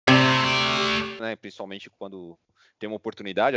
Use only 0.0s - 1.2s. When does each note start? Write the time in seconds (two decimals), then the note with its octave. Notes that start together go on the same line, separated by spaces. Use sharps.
0.08 C3 A3 E4
0.44 A3 D5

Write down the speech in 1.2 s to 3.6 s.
né? Principalmente quando tem uma oportunidade,